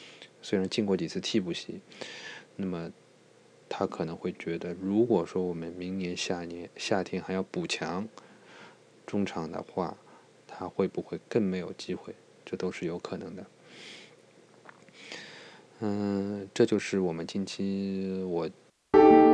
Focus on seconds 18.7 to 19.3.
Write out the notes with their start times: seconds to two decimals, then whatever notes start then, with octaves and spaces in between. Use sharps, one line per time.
18.94 D#4 G4 A4
19.11 A#3